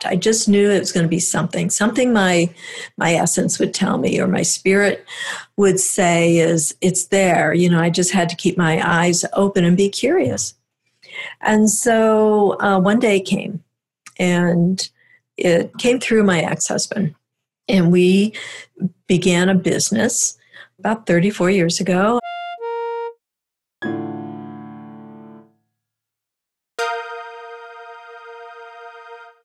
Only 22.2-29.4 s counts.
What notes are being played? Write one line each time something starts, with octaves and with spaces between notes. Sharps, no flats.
F5
A#4
A2 D3 E3 F4 G#6
A#4 F5 D#6 G6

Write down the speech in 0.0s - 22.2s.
I just knew it was going to be something, something my my essence would tell me or my spirit would say is it's there. You know, I just had to keep my eyes open and be curious. And so uh, one day came, and it came through my ex husband, and we began a business about 34 years ago.